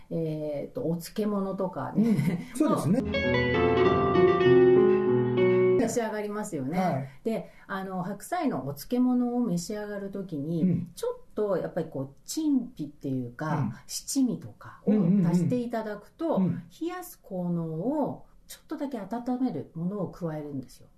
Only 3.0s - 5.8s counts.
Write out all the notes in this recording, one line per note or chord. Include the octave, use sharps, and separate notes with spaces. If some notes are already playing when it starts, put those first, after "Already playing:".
Already playing: F1 D#2 G#3
C#5
B2
B4
F2 A4
F#4
G1 G4
F3 F#4
G4
C3 F#4
G#3
B2
F#3 F#4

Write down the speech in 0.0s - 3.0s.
えっ、ー、と、お漬物とかね、うん、そうですね。